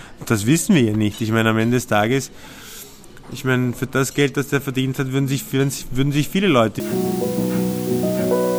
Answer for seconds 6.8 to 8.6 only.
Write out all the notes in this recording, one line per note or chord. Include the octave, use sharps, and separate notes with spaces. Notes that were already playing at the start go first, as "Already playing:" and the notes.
Already playing: C#2 D#4
B2 F#3
C#2 F#4
B2 F#3 B4
B1
B2 F#3
B1
B2 F#3
B1 D#5
B2 F#3 C#5
B4
C#5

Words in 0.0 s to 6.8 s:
das wissen wir ja nicht. Ich meine, am Ende des Tages, ich meine, für das Geld, das der verdient hat, würden sich, würden sich viele Leute